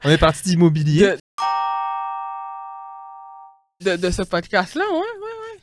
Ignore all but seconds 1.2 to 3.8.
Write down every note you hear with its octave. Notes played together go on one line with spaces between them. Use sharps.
G5 A#5 D6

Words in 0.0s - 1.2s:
On est parti d'immobilier.